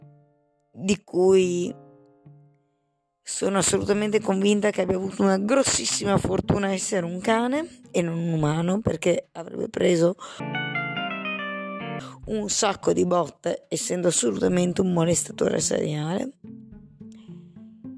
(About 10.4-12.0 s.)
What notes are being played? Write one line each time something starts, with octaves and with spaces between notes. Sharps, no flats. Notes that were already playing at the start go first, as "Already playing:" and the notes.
Already playing: C#3 E3 A3 D4
F#5
F5
G3 C4 D#4 F5
E5
D#5
D5
D3 F#3 A#3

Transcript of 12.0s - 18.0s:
un sacco di botte essendo assolutamente un molestatore seriale.